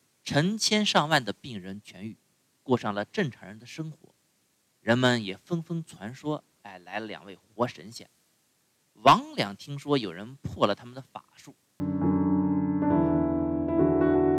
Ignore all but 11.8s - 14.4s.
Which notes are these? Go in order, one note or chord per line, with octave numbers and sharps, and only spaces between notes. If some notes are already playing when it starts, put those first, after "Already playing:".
Already playing: F#2 D3
F#2 D3
D4
E2 D3 E4
E4
E2 D3 F#4
F#4
F#4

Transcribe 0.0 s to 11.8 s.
成千上万的病人痊愈，过上了正常人的生活。人们也纷纷传说：“哎，来了两位活神仙。”王两听说有人破了他们的法术，